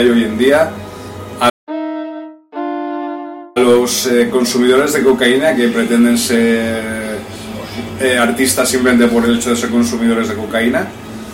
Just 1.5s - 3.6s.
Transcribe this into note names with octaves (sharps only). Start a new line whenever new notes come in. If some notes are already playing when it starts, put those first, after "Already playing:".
D#4 E5
D4 F4